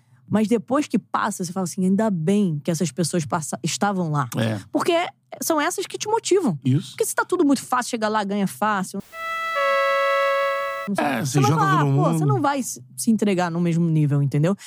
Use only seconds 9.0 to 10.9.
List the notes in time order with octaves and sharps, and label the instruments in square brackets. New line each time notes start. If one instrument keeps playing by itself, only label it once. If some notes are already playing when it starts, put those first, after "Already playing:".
[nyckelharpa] E5
[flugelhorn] C#5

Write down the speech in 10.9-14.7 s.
Não sei, É, você vai janta falar, todo pô, mundo. você não vai se entregar no mesmo nível, entendeu?